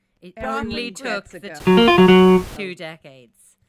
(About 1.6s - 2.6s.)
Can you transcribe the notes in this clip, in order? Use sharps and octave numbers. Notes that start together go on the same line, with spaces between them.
F#3
A#3
F4
F#3
F#3